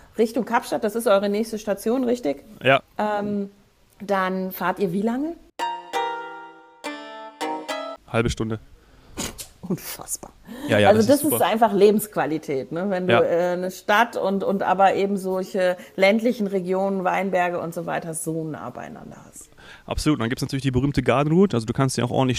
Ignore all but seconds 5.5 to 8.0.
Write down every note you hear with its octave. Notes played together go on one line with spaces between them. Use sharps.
F3 A#5
E3 G4 A#4
A3 D4
D#3 F#3 C4
C#4 D#5 E5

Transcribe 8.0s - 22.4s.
halbe Stunde. Unfassbar. Ja, ja, also das das, ist ist, super. einfach Lebensqualität, ne? wenn du Ja. äh, eine Stadt und, und aber eben solche ländlichen Regionen, Weinberge und so weiter so nah beieinander hast. Absolut. Und dann gibt es natürlich die berühmte Garden Route, also du kannst ja auch ordentlich